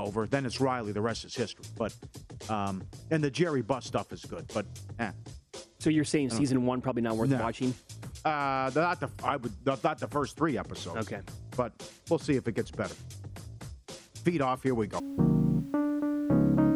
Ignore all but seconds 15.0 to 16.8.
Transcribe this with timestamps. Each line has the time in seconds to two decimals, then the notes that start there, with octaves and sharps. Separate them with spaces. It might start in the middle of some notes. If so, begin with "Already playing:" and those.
Already playing: C#4
15.18 C2 C3 D#3 F#3 A#3
15.74 D4
16.02 D4
16.29 C#2 C#3 F3 G#3 B3 C#4 D#4
16.57 C#4 D#4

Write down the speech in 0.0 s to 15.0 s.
over. Then it's Riley. The rest is history. But um, and the Jerry Buss stuff is good. But eh, So you're saying season one probably not worth No. watching? uh, not the I would not not the first three episodes. Okay. but we'll see if it gets better. Feet off. Here we go.